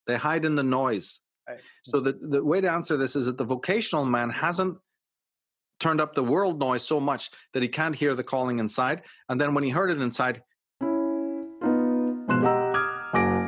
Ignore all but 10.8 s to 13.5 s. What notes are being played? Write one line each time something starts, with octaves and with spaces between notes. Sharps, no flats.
C#4 E4
B3 D#4 F4
G#2 B2 F3 C6 F#6 E7
G4 D#5 F#5 A#5 E6
D6 D#6 F6 G#6
F#1 F#4 G#5 D6 A#6 D7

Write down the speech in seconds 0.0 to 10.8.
They hide in the noise. Right. So the the way to answer this is that the vocational man hasn't turned up the world noise so much that he can't hear the calling inside, and then when he heard it inside,